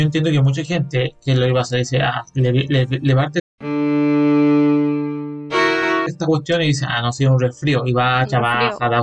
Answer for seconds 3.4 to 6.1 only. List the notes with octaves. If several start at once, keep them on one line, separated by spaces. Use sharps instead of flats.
D3
E4 F#4 A#4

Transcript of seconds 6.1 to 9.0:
esta cuestión y dice, ah, no, sí, es un resfrío, y va, Un trabaja, da